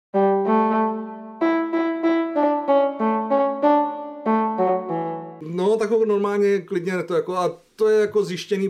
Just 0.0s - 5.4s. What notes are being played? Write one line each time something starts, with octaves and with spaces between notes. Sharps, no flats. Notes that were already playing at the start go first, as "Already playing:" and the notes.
G3
A3
E4
E4
E4
D4
C#4
A3
C#4
D4
A3
F#3
E3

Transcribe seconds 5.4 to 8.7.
no, tak ho normálně klidně to jako, a to je jako zjištěný,